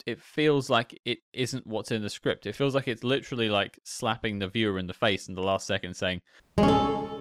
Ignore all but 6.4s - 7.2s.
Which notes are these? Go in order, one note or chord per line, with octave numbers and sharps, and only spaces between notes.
G#3
C#4
A4